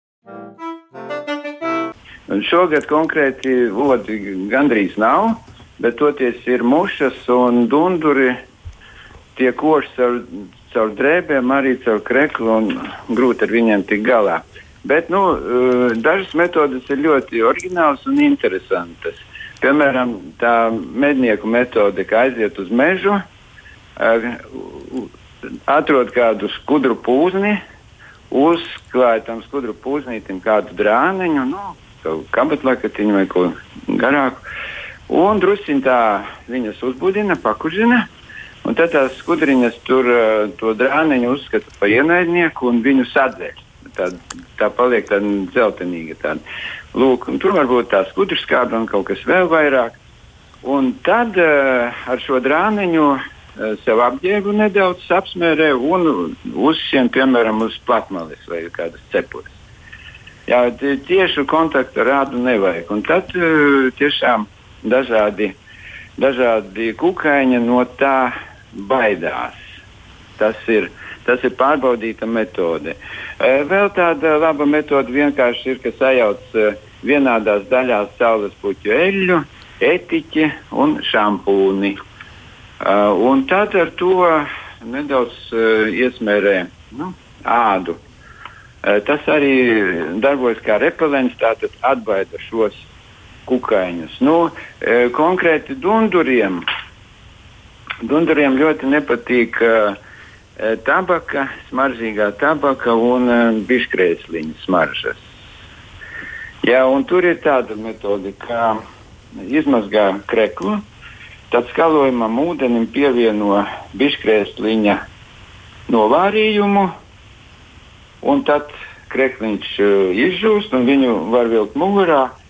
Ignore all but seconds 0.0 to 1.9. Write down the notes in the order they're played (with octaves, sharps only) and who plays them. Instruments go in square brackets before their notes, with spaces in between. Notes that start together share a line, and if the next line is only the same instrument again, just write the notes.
[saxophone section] A2 E3 G3 A#3
E4
C3 F3 A3
D4
D4
D4
C3 F3 A3 E4